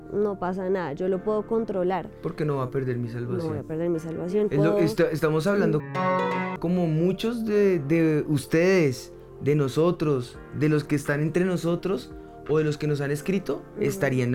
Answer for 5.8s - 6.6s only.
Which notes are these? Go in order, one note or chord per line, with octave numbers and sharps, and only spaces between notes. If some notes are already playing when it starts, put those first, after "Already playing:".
Already playing: C#3
F#3 C#5
B4
F#3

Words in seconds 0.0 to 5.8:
no pasa nada, yo lo puedo controlar. Porque no va a perder mi salvación. No voy a perder mi salvación. estamos hablando